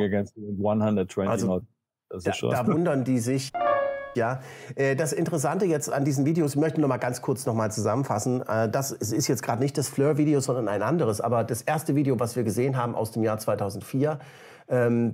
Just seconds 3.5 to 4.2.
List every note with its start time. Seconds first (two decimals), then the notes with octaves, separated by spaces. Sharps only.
3.54 F5
3.61 D5
3.67 C#5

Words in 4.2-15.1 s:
ja. Äh, das Interessante jetzt an diesen Videos, ich möchte noch mal ganz kurz noch mal zusammenfassen. Äh, das ist jetzt gerade nicht das Fleur-Video, sondern ein anderes. Aber das erste Video, was wir gesehen haben aus dem Jahr 2004, ähm,